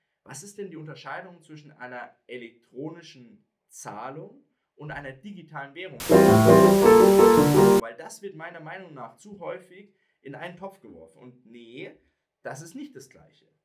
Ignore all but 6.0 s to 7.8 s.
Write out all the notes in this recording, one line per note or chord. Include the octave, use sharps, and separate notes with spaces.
E3 G3 C4 F4
A2
E3 G3 C4 F4
G3
A#3 F4 A4
G3
A#3 F4 A4
D3
G3 A#3 F4 A#4